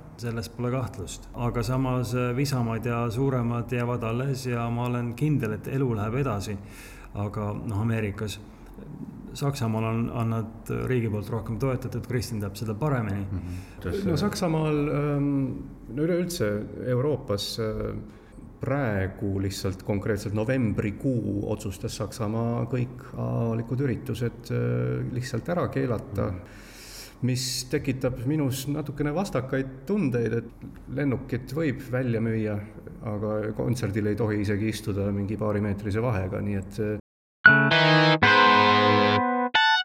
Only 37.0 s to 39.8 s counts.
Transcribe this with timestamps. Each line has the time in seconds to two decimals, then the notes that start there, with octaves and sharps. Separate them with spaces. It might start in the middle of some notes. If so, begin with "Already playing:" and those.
37.46 C#3 A3 F#6
37.71 D#3 E3 D#4
38.23 G#2 B3 B4 C5
39.55 F#5 A5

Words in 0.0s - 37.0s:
selles pole kahtlust. aga samas äh, visamad ja suuremad jäävad alles ja ma olen kindel, et elu läheb edasi. aga noh, Ameerikas Saksamaal on, on nad riigi poolt rohkem toetatud, Kristjan teab seda paremini mm. -hmm. no Saksamaal, ähm, no üleüldse Euroopas äh, praegu lihtsalt konkreetselt novembrikuu otsustas Saksamaa kõik avalikud üritused äh, lihtsalt ära keelata mm. -hmm mis tekitab minus natukene vastakaid tundeid, et lennukit võib välja müüa, aga kontserdil ei tohi isegi istuda mingi paarimeetrise vahega, nii et,